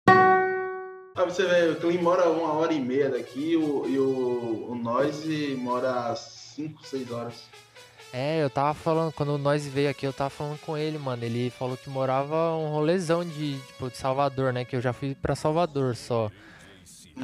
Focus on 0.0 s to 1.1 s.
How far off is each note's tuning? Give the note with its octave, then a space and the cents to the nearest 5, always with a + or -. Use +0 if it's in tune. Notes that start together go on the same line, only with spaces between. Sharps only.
F#4 +25